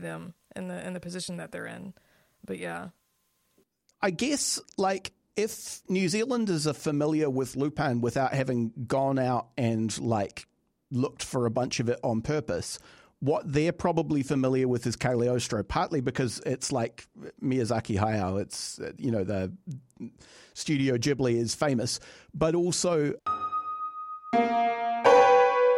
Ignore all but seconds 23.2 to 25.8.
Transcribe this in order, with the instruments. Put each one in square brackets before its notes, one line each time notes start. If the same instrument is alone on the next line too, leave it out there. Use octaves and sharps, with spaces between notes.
[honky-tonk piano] D#6
A#3
B4 C#5 G5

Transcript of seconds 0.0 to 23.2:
them in the in the position that they're in, but yeah. I guess like if New Zealanders are familiar with Lupin without having gone out and like looked for a bunch of it on purpose, what they're probably familiar with is Cagliostro, partly because it's like Miyazaki Hayao. It's you know the Studio Ghibli is famous, but also